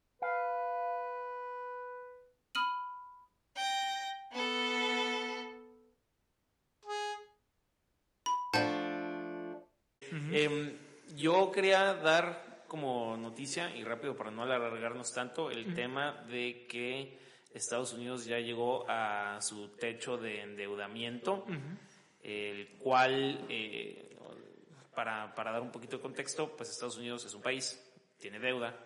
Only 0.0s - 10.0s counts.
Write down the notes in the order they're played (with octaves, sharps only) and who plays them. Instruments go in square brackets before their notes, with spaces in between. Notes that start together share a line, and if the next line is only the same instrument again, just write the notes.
[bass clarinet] B4 [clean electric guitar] F5
[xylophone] B5 D#6 F6 D#7 F#7
[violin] G5 A#6
B3 A4
[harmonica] G#4
[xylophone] B5
[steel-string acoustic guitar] F3 A3 D4 [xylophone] F#5 A5 G6